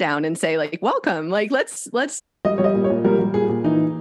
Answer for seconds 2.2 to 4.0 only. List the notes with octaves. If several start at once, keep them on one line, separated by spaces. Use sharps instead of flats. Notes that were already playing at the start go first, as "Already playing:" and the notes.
G3 D#5
G3 C#5
D#5
A#2
C#5
A#2
G3 A#4
G3
A#2 G#4
A#2
E3 D#4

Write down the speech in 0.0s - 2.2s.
down and say like welcome like let's let's